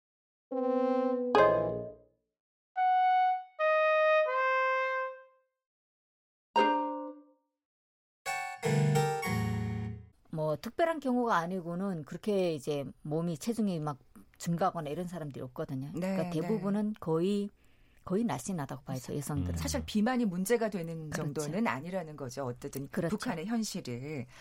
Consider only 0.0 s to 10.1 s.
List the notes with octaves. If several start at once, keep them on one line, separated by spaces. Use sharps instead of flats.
B3 C4 B4
A#1 E3 G#4 A4 C5 C#5 D#5
F#5
D#5
C5
D4 A4 C5 A#5
C#5 F#5 G5 A5
B2 D3 E3 G3 A3 A#3
G4 A4 A#4 G5
A1 E2 F#3 A#5 C#6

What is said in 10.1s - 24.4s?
뭐 특별한 경우가 아니고는 그렇게 이제 몸이 체중이 막 증가하거나 이런 사람들이 없거든요. 네, 그러니까 대부분은 거의 거의 날씬하다고 봐요, 저 여성들은. 음. 사실 비만이 문제가 되는 그렇죠. 정도는 아니라는 거죠. 어쨌든 그렇죠. 북한의 현실을.